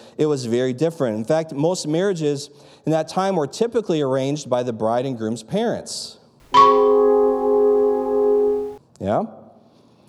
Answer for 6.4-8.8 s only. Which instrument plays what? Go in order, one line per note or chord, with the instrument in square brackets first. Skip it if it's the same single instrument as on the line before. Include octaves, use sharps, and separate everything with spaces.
[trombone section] C4 F#4 G#4 [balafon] B5 C#6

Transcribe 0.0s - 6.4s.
it was very different. In fact, most marriages in that time were typically arranged by the bride and groom's parents.